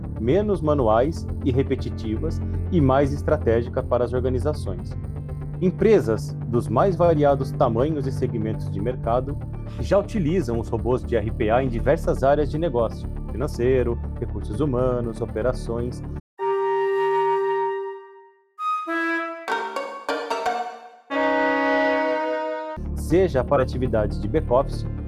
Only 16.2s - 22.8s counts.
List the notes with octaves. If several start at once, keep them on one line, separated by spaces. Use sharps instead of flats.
G4 A#5
D#6
E4
A3 G4 A#4
C#5
A#4 D5 D#5
G3 A#4 E5
A#3 F#5
C#4 D#4 B4